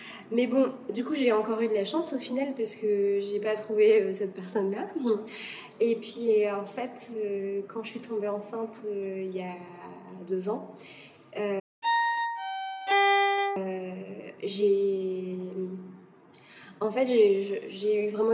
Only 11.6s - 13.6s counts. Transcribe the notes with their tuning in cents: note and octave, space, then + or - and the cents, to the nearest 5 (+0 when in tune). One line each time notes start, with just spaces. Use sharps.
A#5 +0
G5 -35
G4 +30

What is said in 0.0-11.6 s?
Mais bon, du coup, j'ai encore eu de la chance au final parce que j'ai pas trouvé euh, cette personne-là. Et puis, euh, en fait, euh, quand je suis tombée enceinte euh, il y a deux ans,